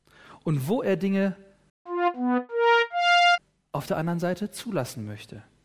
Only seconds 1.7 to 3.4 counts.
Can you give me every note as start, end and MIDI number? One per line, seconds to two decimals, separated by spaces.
1.88 2.07 65
2.16 2.37 59
2.51 2.82 70
2.93 3.34 77